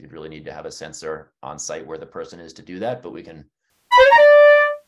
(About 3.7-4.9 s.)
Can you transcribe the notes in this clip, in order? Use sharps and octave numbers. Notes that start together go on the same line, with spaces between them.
B5
C5
C#5
A#5
D5